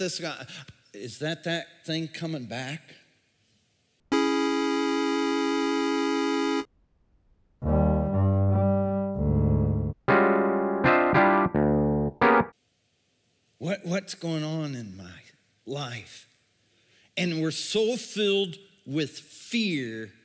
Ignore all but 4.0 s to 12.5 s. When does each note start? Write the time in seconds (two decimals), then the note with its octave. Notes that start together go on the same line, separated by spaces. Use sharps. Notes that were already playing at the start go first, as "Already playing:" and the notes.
4.12 C#4 E4 G#4
7.63 D#2 G3
8.11 G2
8.49 G3
9.16 D2 G#2
10.08 G3 G#3 C#4 F4 F#4
10.84 C4 D4 F4 C5 D#5 E5
11.14 G3 D4 E4 F4 G4
11.55 D2
12.21 A#3 B3 C#4 G4 G#4 A#4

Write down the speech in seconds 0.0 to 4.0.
this guy, is that that thing coming back?